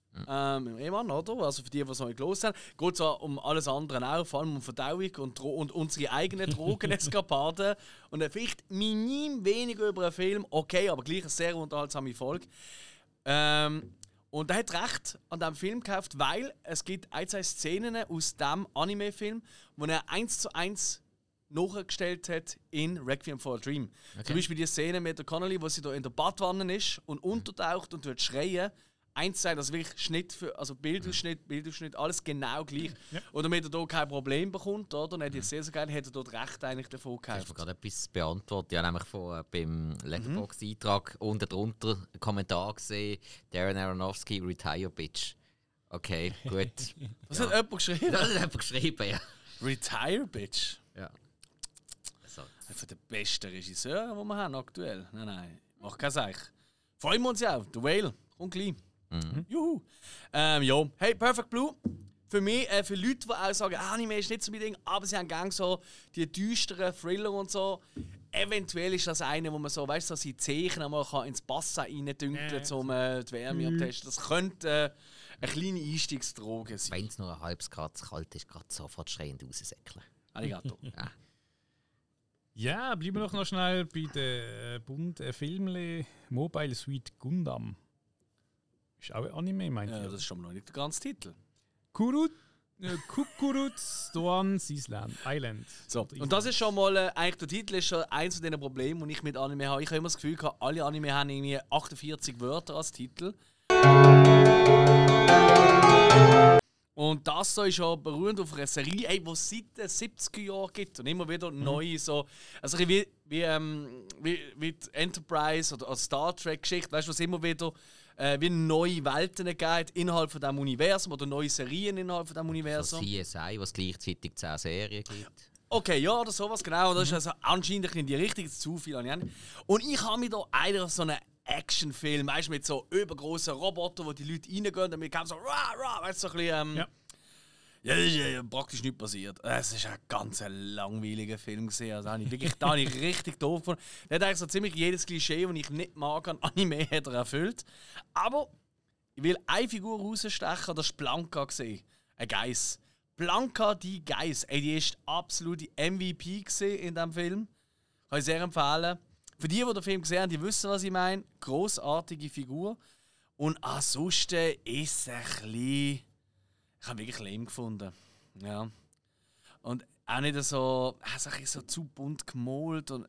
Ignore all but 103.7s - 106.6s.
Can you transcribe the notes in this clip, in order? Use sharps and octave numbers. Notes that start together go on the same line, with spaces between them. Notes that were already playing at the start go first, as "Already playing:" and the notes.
Already playing: A3 F#4
C#3
F#3
A3
A3
C#3
A3
A3
F3 G4
F3
F#4
F3
G#4
A3
C3 A4
F3